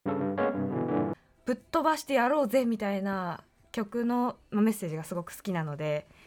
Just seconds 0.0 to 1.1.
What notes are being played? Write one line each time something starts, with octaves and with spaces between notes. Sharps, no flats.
G2 C#3 A4
G2
G#3 A#3 B3 C#4 C#5
G2 C3
B2 D3 E3
G2 A#2 D3 E3